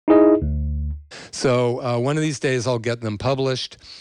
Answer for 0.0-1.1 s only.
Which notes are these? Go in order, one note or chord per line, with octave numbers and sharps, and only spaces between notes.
D#4 E4 G#4 D#5
D2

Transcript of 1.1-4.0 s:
So uh, one of these days I'll get them published.